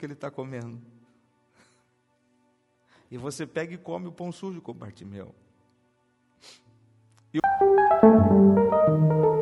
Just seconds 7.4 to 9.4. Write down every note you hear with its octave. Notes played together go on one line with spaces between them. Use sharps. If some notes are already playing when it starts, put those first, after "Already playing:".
G5
G4
G#5
E5
A3
G2
G3
A#4
D#5
D#3
A#4
A4